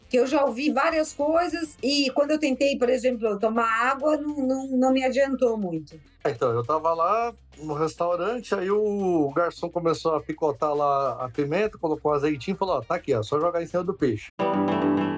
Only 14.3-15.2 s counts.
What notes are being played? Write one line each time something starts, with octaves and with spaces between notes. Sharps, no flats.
E3 G3 B3
G2
E3 A3
G2
E3 A3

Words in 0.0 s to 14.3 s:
Que eu já ouvi várias coisas e quando eu tentei, por exemplo, tomar água, não, não, não me adiantou muito. Então, eu tava lá no restaurante, aí o garçom começou a picotar lá a pimenta, colocou um azeitinho e falou: Ó, tá aqui, ó, só jogar em cima do peixe.